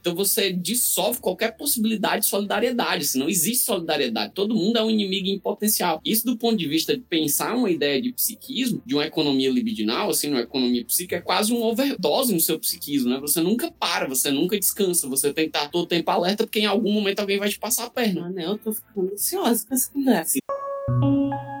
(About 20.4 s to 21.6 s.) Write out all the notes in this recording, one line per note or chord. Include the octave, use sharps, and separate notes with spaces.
C#5
B2
C#4
G#5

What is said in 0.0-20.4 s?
Então você dissolve qualquer possibilidade de solidariedade, se não existe solidariedade, todo mundo é um inimigo em potencial. Isso do ponto de vista de pensar uma ideia de psiquismo, de uma economia libidinal, assim, uma economia psíquica, é quase um overdose no seu psiquismo, né? Você nunca para, você nunca descansa, você tem que estar todo tempo alerta, porque em algum momento alguém vai te passar a perna. Manel, eu tô ficando ansiosa com essa conversa.